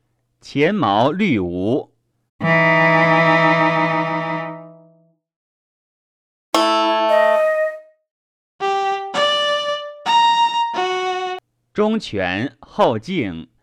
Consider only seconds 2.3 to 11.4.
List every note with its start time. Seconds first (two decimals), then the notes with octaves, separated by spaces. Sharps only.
2.43 E3 D#4
6.54 A3 E4
7.09 D#5
8.61 G4
9.14 D5
10.06 A#5
10.74 F#4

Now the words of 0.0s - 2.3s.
前毛绿吴，